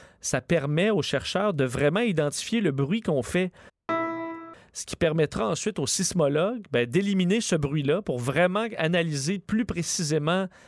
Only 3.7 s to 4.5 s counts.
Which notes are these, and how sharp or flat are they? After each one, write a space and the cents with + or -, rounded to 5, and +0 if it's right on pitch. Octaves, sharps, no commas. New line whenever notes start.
E4 +0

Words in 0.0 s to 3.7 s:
ça permet aux chercheurs de vraiment identifier le bruit qu'on fait,